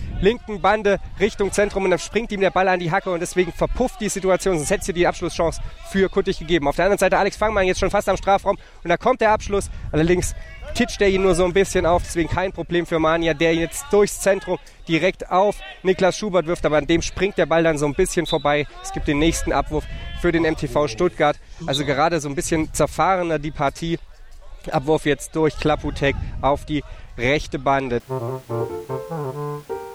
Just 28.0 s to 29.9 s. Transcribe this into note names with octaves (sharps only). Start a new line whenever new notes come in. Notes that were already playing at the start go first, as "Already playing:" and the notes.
C3
A#2
C3
A#2 F4 A4
G4 A#4
F4 A4
C3 A4 C5
E3
D3
C3
D3
G4 A#4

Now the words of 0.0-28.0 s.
linken Bande Richtung Zentrum und dann springt ihm der Ball an die Hacke und deswegen verpufft die Situation. Sonst hätte sie die Abschlusschance für Kuttig gegeben. Auf der anderen Seite Alex Fangmann jetzt schon fast am Strafraum und da kommt der Abschluss. Allerdings titscht er ihn nur so ein bisschen auf, deswegen kein Problem für Mania, der jetzt durchs Zentrum direkt auf Niklas Schubert wirft, aber an dem springt der Ball dann so ein bisschen vorbei. Es gibt den nächsten Abwurf für den MTV Stuttgart. Also gerade so ein bisschen zerfahrener die Partie. Abwurf jetzt durch Klaputek auf die rechte Bande.